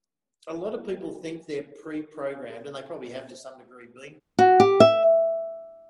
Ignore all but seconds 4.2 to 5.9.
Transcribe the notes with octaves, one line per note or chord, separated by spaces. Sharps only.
F#4
G4
E5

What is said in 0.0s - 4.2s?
a lot of people think they're pre-programmed, and they probably have to some degree been